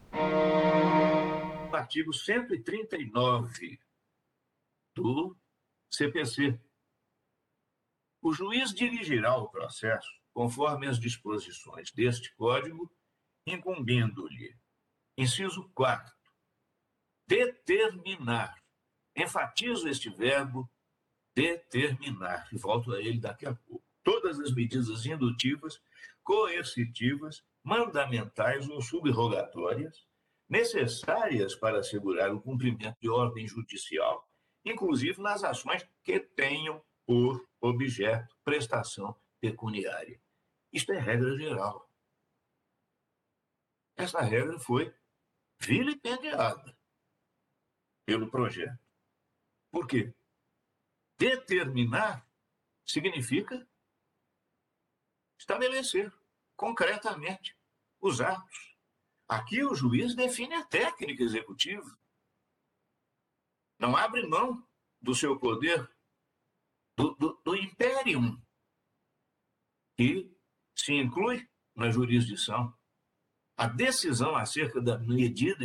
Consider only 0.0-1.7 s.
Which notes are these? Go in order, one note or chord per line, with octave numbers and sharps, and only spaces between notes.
D#3 F3 F#3 D#4 A#4